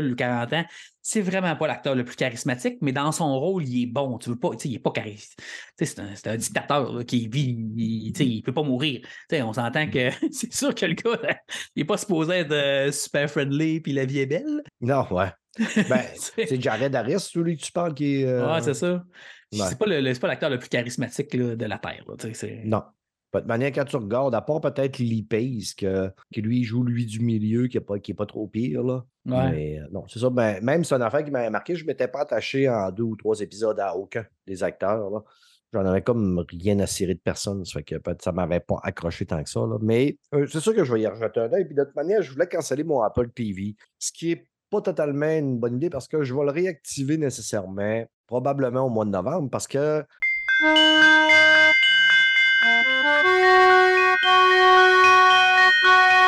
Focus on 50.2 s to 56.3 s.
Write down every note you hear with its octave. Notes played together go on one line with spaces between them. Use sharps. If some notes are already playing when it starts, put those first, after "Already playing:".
C7
G6
D#4
F#7
G6
C7
G6
F#7
G6
C7
A#3 G6
C4
F#7
D4
G6
F#4
A#6
F#6
D#7
F#4 G7
A#6
F#6
D#7
G7
A#6
F#4 F#6
D#7